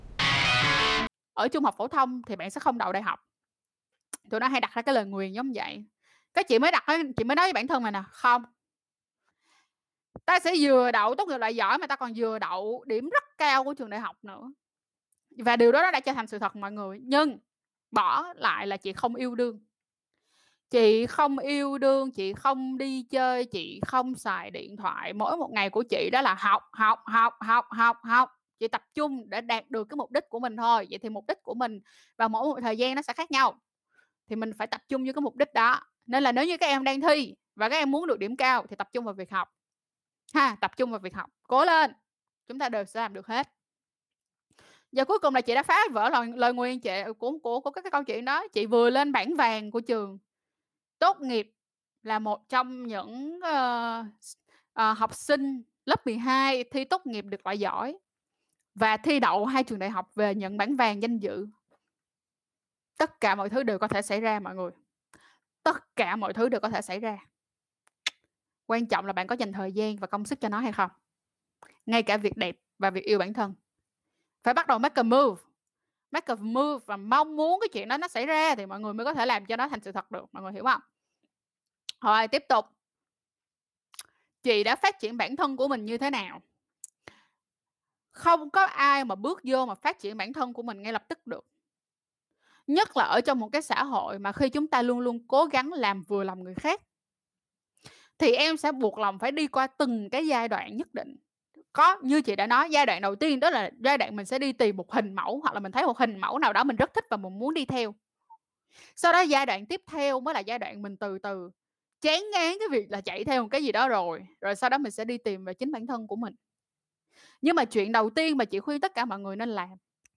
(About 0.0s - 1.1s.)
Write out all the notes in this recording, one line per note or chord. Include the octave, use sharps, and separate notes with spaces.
D#3 C#4
F2 C#3
F#4 D#5
D3 C#4
D3 A3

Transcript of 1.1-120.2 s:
ở trung học phổ thông thì bạn sẽ không đậu đại học. Tụi nó hay đặt ra cái lời nguyền giống vậy. Cái chị mới đặt chị mới nói với bản thân mình nè, không ta sẽ vừa đậu tốt nghiệp loại giỏi mà ta còn vừa đậu điểm rất cao của trường đại học nữa. Và điều đó đã trở thành sự thật mọi người. Nhưng bỏ lại là chị không yêu đương. Chị không yêu đương, chị không đi chơi, chị không xài điện thoại. Mỗi một ngày của chị đó là học học học học học học. Chị tập trung để đạt được cái mục đích của mình thôi. Vậy thì mục đích của mình và mỗi một thời gian nó sẽ khác nhau. Thì mình phải tập trung với cái mục đích đó. Nên là nếu như các em đang thi và các em muốn được điểm cao thì tập trung vào việc học ha tập trung vào việc học. Cố lên. Chúng ta đều sẽ làm được hết. Và cuối cùng là chị đã phá vỡ lời, lời nguyền chị ừ, của của của cái câu chuyện đó. Chị vừa lên bảng vàng của trường. Tốt nghiệp là một trong những uh, uh, học sinh lớp 12 thi tốt nghiệp được loại giỏi và thi đậu hai trường đại học về nhận bản vàng danh dự. Tất cả mọi thứ đều có thể xảy ra mọi người. Tất cả mọi thứ đều có thể xảy ra quan trọng là bạn có dành thời gian và công sức cho nó hay không. Ngay cả việc đẹp và việc yêu bản thân. Phải bắt đầu make a move. Make a move và mong muốn cái chuyện đó nó xảy ra thì mọi người mới có thể làm cho nó thành sự thật được. Mọi người hiểu không? Rồi, tiếp tục. Chị đã phát triển bản thân của mình như thế nào? Không có ai mà bước vô mà phát triển bản thân của mình ngay lập tức được. Nhất là ở trong một cái xã hội mà khi chúng ta luôn luôn cố gắng làm vừa lòng người khác thì em sẽ buộc lòng phải đi qua từng cái giai đoạn nhất định. Có, như chị đã nói, giai đoạn đầu tiên đó là giai đoạn mình sẽ đi tìm một hình mẫu, hoặc là mình thấy một hình mẫu nào đó mình rất thích và mình muốn đi theo. Sau đó giai đoạn tiếp theo mới là giai đoạn mình từ từ chán ngán cái việc là chạy theo một cái gì đó rồi rồi sau đó mình sẽ đi tìm về chính bản thân của mình. Nhưng mà chuyện đầu tiên mà chị khuyên tất cả mọi người nên làm,